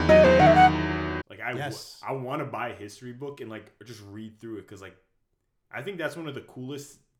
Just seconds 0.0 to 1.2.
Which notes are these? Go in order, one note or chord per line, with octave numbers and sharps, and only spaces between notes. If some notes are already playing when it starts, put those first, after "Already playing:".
Already playing: E2 D#3
F#3 D#5
E2 C5
D#3 F#5
E5
F#5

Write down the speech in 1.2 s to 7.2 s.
Like I, Yes. I want to buy a history book and like just read through it because like, I think that's one of the coolest